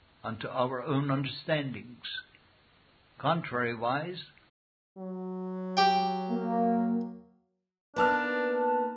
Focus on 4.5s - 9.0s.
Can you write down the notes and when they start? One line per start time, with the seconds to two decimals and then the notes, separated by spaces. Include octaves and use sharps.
4.98 F#3
5.77 G4 G5
6.30 A#3
7.96 A#3 B3 D4 D#4 B4 A5 F6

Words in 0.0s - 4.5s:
unto our own understandings. Contrariwise,